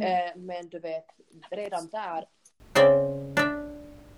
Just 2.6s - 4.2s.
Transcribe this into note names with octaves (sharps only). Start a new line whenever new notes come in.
C#3 C4 C5 D5 E5
D4 E5